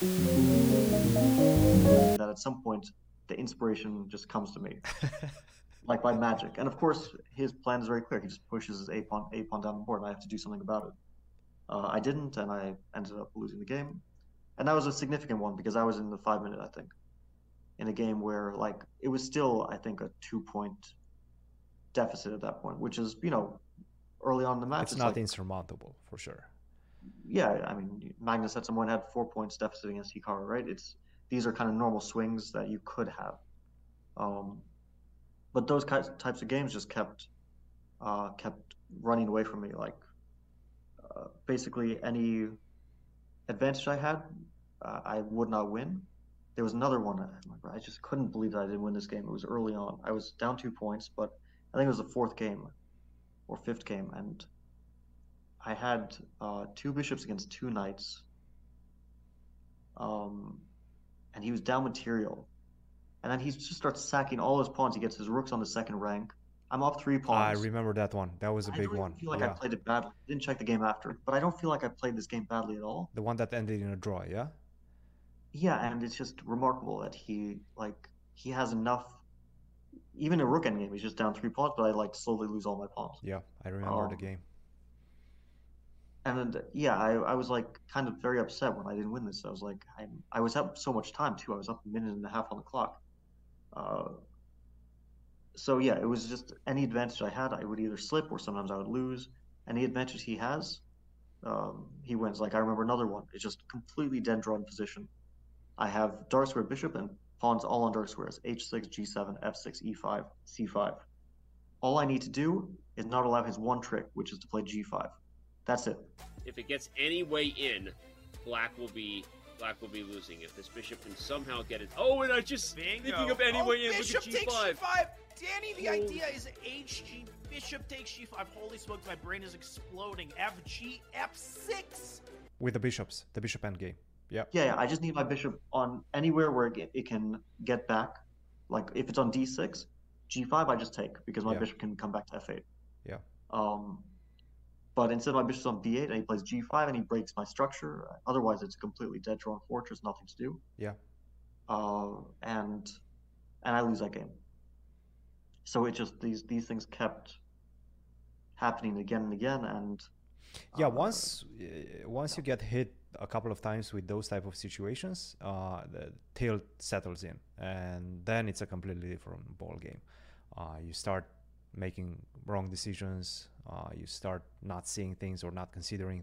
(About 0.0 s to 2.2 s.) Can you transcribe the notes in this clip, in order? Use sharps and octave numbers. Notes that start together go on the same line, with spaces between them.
F#3
F2
C5
C3
C#5
A#3
G#3 C5
C2
D#5
A#2
D#5
C4
D#3 C#5
G#1
C5
F#2
C#5
G#3
F5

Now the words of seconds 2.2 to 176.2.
that at some point the inspiration just comes to me, like by magic. And of course, his plan is very clear. He just pushes his a pawn, a pawn down the board, and I have to do something about it. Uh, I didn't, and I ended up losing the game. And that was a significant one because I was in the five minute, I think, in a game where like it was still, I think, a two point deficit at that point, which is you know early on in the match. It's not like, insurmountable for sure. yeah, I mean, Magnus at someone had four points deficit against Hikaru, right? It's these are kind of normal swings that you could have, um, but those types of games just kept uh, kept running away from me. Like uh, basically any advantage I had, uh, I would not win. There was another one. I. Just couldn't believe that I didn't win this game. It was early on. I was down two points, but I think it was the fourth game or fifth game, and I had uh, two bishops against two knights. Um, and he was down material. And then he just starts sacking all his pawns. He gets his rooks on the second rank. I'm up three pawns. I remember that one. That was a I big one. I don't even one. feel like yeah. I played it badly. Didn't check the game after, but I don't feel like I played this game badly at all. The one that ended in a draw, yeah? Yeah, and it's just remarkable that he like he has enough. Even a rook endgame, he's just down three pawns, but I like slowly lose all my pawns. Yeah, I remember the Um, game. And then, yeah, I, I was like kind of very upset when I didn't win this. I was like, I I was up so much time too. I was up a minute and a half on the clock. Uh, so yeah, it was just any advantage I had, I would either slip or sometimes I would lose. Any advantage he has, um, he wins. Like I remember another one. It's just completely dead drawn position. I have dark square bishop and pawns all on dark squares: h6, g7, f6, e5, c5. All I need to do is not allow his one trick, which is to play g5. That's it. If it gets any way in, black will be black will be losing. If this bishop can somehow get it. Oh, and I just Bingo. thinking of any oh, way in. Look Bishop at takes g5. g5. Danny, the Oh. idea is HG. Bishop takes g5. Holy smokes, my brain is exploding. FG f6. With the bishops, the bishop endgame. Yeah. Yeah, yeah, I just need my bishop on anywhere where it, it can get back. Like if it's on d6, g5, I just take because my Yeah. bishop can come back to f8. Yeah. Um, but instead of my bishop's on b8 and he plays g5 and he breaks my structure. Otherwise, it's a completely dead drawn fortress, nothing to do. Yeah. Uh, and and I lose that game. So it just these these things kept happening again and again, and Yeah, uh, once uh, once you get hit a couple of times with those type of situations, uh, the tilt settles in, and then it's a completely different ball game. Uh, you start making wrong decisions. Uh, you start not seeing things or not considering